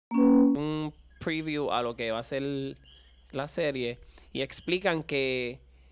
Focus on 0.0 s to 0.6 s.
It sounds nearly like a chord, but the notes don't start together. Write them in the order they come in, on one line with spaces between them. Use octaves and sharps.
A#3 C#4 B4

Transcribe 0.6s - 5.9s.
un preview a lo que va a ser la serie y explican que